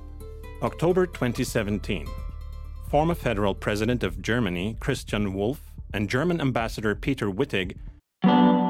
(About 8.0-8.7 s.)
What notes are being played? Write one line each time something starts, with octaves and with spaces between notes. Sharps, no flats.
F#3 B3 D4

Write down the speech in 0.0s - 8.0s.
October 2017. Former federal president of Germany, Christian Wulff, and German ambassador Peter Wittig